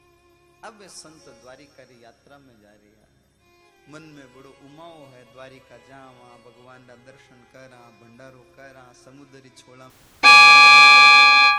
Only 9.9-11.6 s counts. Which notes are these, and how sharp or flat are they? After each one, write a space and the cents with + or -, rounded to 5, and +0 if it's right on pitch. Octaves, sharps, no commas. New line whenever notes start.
G#5 +0 D6 -5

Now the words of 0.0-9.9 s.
अब संत द्वारिका की यात्रा में जा रही है मन में बड़ो उमाओ है द्वारिका जावा भगवान का दर्शन करा भंडारो करा समुद्री छोला